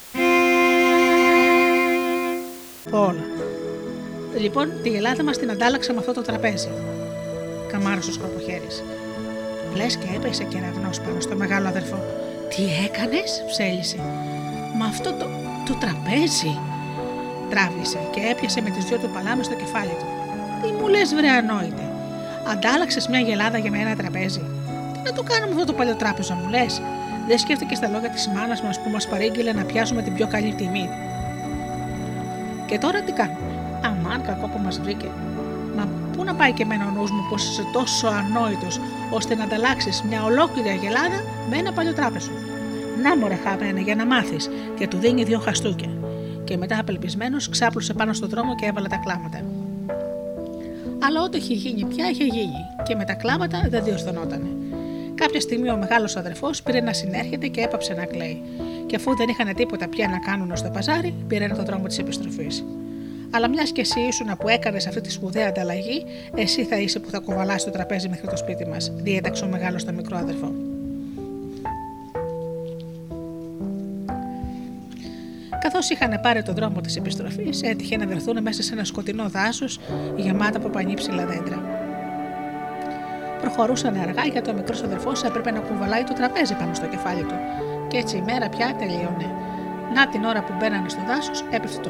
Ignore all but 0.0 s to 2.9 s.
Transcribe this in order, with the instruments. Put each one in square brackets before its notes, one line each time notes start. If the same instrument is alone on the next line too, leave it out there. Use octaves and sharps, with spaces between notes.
[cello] C4 F4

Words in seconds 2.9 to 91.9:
πω όλα. Λοιπόν, τη γελάδα μας την αντάλλαξα με αυτό το τραπέζι. Καμάρωσες ο σκορποχέρι. Λες και έπεσε κεραυνός πάνω στο μεγάλο αδερφό. Τι έκανες, ψέλισε. Μα αυτό το, το τραπέζι. Τράβησε και έπιασε με τις δυο του παλάμες στο κεφάλι του. Τι μου λες, βρε ανόητε; Αντάλλαξες μια γελάδα για με ένα τραπέζι; Τι να το κάνουμε αυτό το παλιό τράπεζο, μου λες; Δεν σκέφτηκε στα λόγια τη μάνα μας που μας παρήγγειλε να πιάσουμε την πιο καλή τιμή. Και τώρα τι κάνουμε; Αμάν, κακό που μας βρήκε. Μα πού να πάει και εμένα ο νους μου πως είσαι τόσο ανόητος ώστε να ανταλλάξεις μια ολόκληρη αγελάδα με ένα παλιό τράπεζο; Να μωρέ χαμένε για να μάθεις και του δίνει δύο χαστούκια. Και μετά απελπισμένος ξάπλωσε πάνω στον δρόμο και έβαλε τα κλάματα. Αλλά ό,τι είχε γίνει πια είχε γίνει και με τα κλάματα δεν διορθωνόταν. Κάποια στιγμή ο μεγάλος αδερφός πήρε να συνέρχεται και έπαψε να κλαίει. Και αφού δεν είχαν τίποτα πια να κάνουν στο παζάρι, πήραν τον δρόμο της επιστροφής. Αλλά μιας και εσύ ήσουν που έκανες αυτή τη σπουδαία ανταλλαγή, εσύ θα είσαι που θα κουβαλάσεις το τραπέζι μέχρι το σπίτι μας, διέταξε ο μεγάλος στο μικρό αδερφό. Καθώς είχαν πάρει τον δρόμο της επιστροφής, έτυχε να βρεθούν μέσα σε ένα σκοτεινό δάσος γεμάτα από πανύψηλα δέντρα. Προχωρούσαν αργά γιατί ο μικρός αδερφός έπρεπε να κουβαλάει το τραπέζι πάνω στο κεφάλι του. Και έτσι η μέρα πια τελείωνε. Να την ώρα που μπαίνανε στο δάσος, έπεφτε το